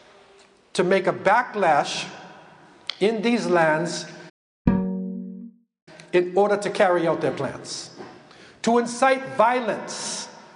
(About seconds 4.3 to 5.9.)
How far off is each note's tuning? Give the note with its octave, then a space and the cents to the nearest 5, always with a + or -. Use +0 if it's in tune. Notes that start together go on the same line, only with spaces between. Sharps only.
F#3 +25 A#3 +0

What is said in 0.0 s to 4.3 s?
to make a backlash in these lands